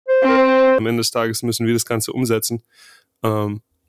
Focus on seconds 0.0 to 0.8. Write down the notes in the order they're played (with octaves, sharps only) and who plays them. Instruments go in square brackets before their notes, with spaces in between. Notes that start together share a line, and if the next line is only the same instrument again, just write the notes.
[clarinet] C5
[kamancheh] C4
[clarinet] A#4
C5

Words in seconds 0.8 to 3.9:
Am Ende des Tages müssen wir das Ganze umsetzen. Ähm,